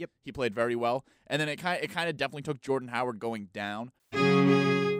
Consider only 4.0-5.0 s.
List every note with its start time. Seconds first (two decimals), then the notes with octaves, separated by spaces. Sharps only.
4.15 C#3 F#3 C#4 G#4
4.49 G#4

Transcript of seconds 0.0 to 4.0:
Yep. he played very well. And then it kind it kind of definitely took Jordan Howard going down.